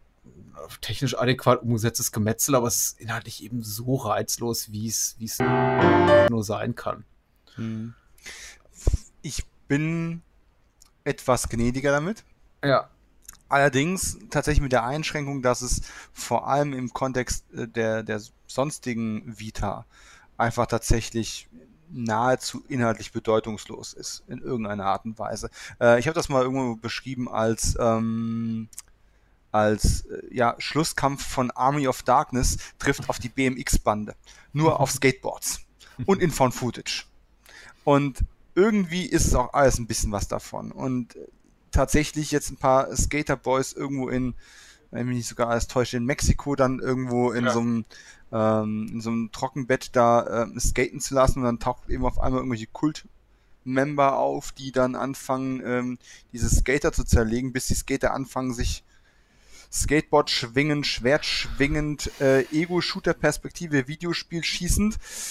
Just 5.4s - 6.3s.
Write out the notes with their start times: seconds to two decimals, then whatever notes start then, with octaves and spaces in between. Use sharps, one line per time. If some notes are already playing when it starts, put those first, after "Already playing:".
Already playing: C2 B2 G4
5.78 G2 F3
6.07 D5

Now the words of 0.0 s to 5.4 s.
technisch adäquat umgesetztes Gemetzel, aber es ist inhaltlich eben so reizlos, wie es, wie es